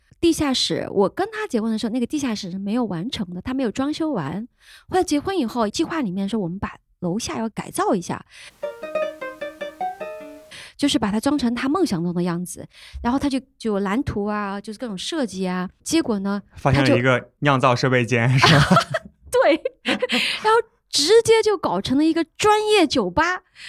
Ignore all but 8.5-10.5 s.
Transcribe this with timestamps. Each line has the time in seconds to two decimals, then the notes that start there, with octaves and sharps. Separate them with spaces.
8.62 A#4 D5
8.82 D#4 D#5
8.95 D#5
9.02 D#4 D5
9.21 D#4 C5
9.41 D#4 D5
9.61 D#4 D5
9.81 G4 F#5
10.00 A4 D#5
10.20 D4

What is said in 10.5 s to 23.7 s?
就是把它装成他梦想中的样子。然后他就就蓝图啊，就是各种设计啊。结果呢，发现了一个酿造设备间，是吧？对， 然后直接就搞成了一个专业酒吧。